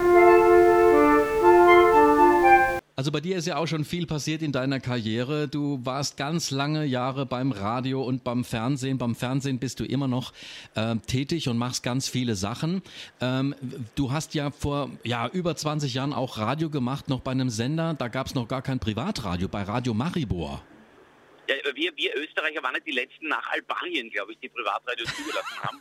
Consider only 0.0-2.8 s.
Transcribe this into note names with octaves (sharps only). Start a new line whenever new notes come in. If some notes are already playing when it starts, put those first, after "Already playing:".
Already playing: F4
A4 F5
A5
F4
A4
D4
A4
F4 A5
A4 C6
D4 A5
F4 A5
C5 G5